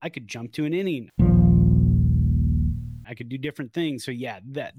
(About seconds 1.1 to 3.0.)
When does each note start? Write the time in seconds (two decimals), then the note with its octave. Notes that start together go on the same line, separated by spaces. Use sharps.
1.19 D#1 A#1 F3